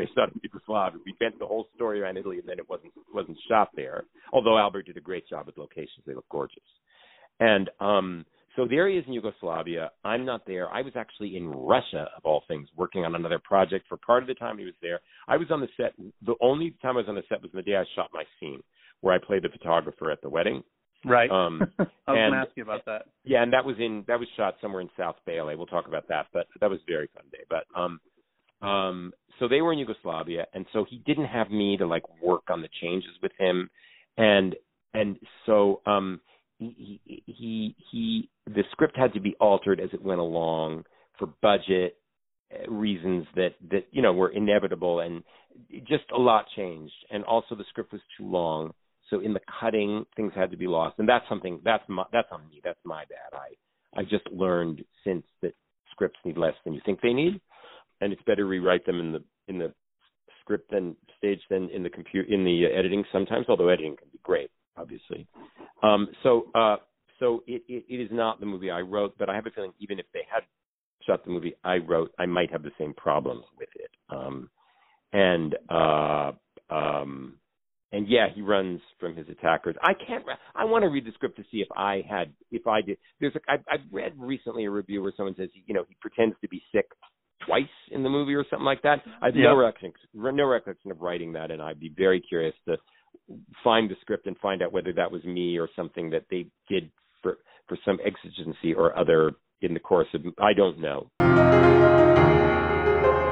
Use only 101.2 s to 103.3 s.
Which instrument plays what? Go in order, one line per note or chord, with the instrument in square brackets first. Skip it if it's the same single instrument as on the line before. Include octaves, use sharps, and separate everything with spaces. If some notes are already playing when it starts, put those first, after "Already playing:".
Already playing: [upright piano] F2 C3 D#3 F4
D#4
G#4
F4
D#4
D#4
D#2 D#3 G#4
G#4
G#4
C5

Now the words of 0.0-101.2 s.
they shot in Yugoslavia. We bent the whole story around Italy, and then it wasn't wasn't shot there. Although Albert did a great job with locations; they look gorgeous. And um so there he is in Yugoslavia. I'm not there. I was actually in Russia, of all things, working on another project for part of the time he was there. I was on the set. The only time I was on the set was the day I shot my scene, where I played the photographer at the wedding. Right. Um, I was going to ask you about that. yeah, and that was in that was shot somewhere in South Bay, LA. We'll talk about that, but that was a very fun day. But um, um, so they were in Yugoslavia, and so he didn't have me to like work on the changes with him, and and so um, he he he, he the script had to be altered as it went along for budget uh, reasons that that you know were inevitable, and just a lot changed, and also the script was too long. So in the cutting, things had to be lost, and that's something that's my, that's on me. That's my bad. I I just learned since that scripts need less than you think they need, and it's better to rewrite them in the in the script than stage than in the computer in the editing sometimes. Although editing can be great, obviously. Um, so uh, so it, it it is not the movie I wrote, but I have a feeling even if they had shot the movie I wrote, I might have the same problems with it. Um, and uh, um, and yeah, he runs from his attackers. I can't. I want to read the script to see if I had, if I did. There's a. I've, I've read recently a review where someone says, you know, he pretends to be sick twice in the movie or something like that. I have Yeah. no recollection, no recollection of writing that, and I'd be very curious to find the script and find out whether that was me or something that they did for for some exigency or other in the course of. I don't know.